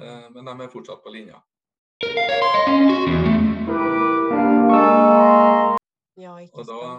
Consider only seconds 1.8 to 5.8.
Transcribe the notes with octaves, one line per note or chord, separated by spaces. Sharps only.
A#4
F5
C#5
C6
D#5
C#4
F#4
E2
A3
E4 G4 A#4 B4 D6
A#3 D4 G4 F5
G#3 A#3 A4 C#6 E6
A#5 C6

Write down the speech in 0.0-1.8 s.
Eh, men de er fortsatt på linja.